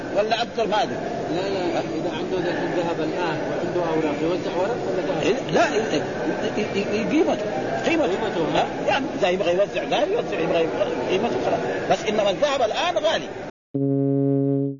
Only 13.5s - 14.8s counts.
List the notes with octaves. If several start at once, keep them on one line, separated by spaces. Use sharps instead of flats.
C#3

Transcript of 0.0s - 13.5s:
ولا أكثر ما أدري. لا لا إذا عنده الذهب الآن وعنده أوراق يوزع ورق ولا لا قيمته قيمته. يعني إذا يبغى يوزع ذهب يوزع يبغى قيمته خلاص. بس إنما الذهب الآن غالي.